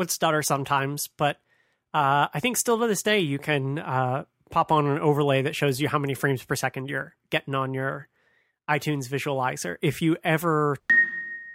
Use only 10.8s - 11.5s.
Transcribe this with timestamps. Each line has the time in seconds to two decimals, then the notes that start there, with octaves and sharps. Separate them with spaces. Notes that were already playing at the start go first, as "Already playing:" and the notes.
10.90 A#6